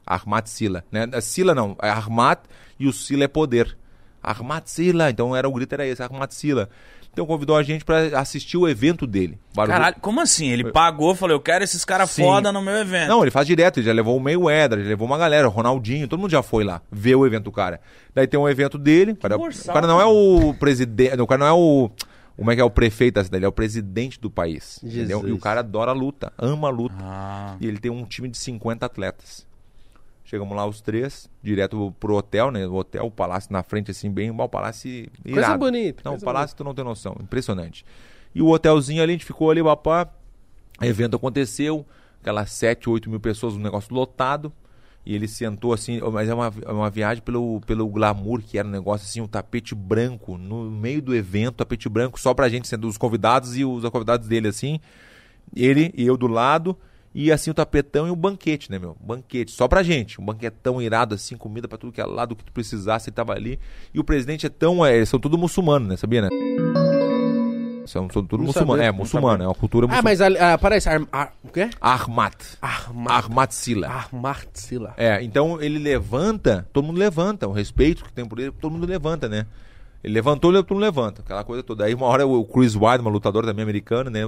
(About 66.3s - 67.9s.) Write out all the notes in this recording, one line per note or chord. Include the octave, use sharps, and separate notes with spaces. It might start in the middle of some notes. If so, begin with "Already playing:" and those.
Already playing: C#4 B4
A#3
E3
E3 C#5
C#4
B4
A#3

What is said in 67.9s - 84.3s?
São, são tudo muçulmano. É, muçulmano, é uma cultura Ah, muçulmana. mas ali- ah, aparece. Ar, ar, o quê? Armat. Armat. Armat Sila. Armat Sila. É, então ele levanta, todo mundo levanta, o respeito que tem por ele, todo mundo levanta, né? Ele levantou, todo mundo levanta, aquela coisa toda. Aí uma hora o Chris Weidman, lutador também americano, né?